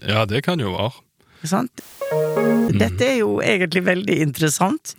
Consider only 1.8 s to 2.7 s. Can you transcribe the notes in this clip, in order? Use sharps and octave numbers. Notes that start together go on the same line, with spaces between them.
C#5
D#3 A#4 D#5
A#3 G#4 C#5